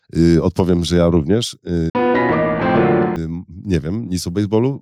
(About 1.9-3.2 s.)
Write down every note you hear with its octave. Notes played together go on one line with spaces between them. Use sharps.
B3 F4
B2 C#4 F4 B5 A#6 B6
A1 A#3 D#4 D6
F2 A2 C4 C5
A2 D3 F#3 A#3 D4 F4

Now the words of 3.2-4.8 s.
Nie wiem nic o baseballu.